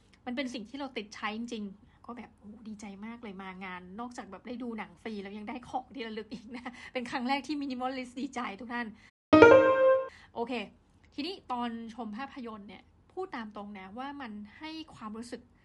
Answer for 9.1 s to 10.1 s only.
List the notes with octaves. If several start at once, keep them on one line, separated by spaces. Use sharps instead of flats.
D#4
A#4
C5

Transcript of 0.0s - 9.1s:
มันเป็นสิ่งที่เราติดใช้จริงๆ ก็แบบโอ้ดีใจมากเลยมางาน นอกจากแบบได้ดูหนังฟรีแล้วยังได้ของที่ระลึกอีกนะ เป็นครั้งแรกที่มินิมอลลิสดีใจทุกท่าน